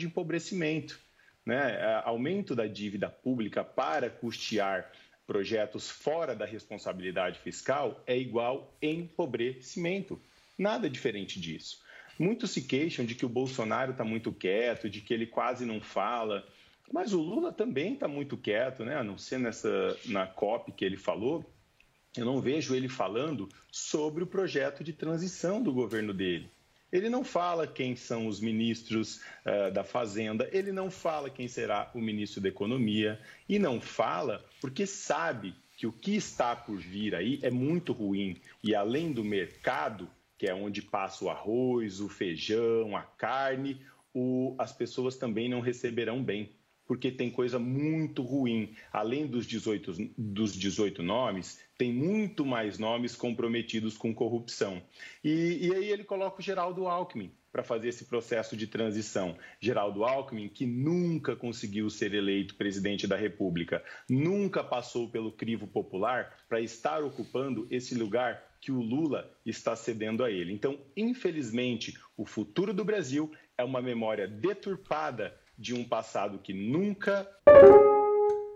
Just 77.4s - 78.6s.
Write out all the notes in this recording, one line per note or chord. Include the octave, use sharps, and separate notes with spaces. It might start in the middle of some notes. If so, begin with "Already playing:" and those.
D5
C#5
G4
G#4